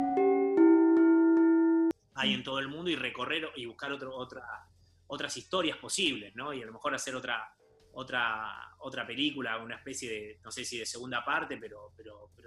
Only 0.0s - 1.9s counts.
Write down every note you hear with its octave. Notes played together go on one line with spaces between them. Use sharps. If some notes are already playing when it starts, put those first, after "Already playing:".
Already playing: C#4 F#5
G4
E4
E4
E4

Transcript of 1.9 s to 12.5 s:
hay en todo el mundo y recorrer y buscar otro, otra, otras historias posibles, ¿no? Y a lo mejor hacer otra, otra, otra película, una especie de, no sé si de segunda parte, pero, pero, pero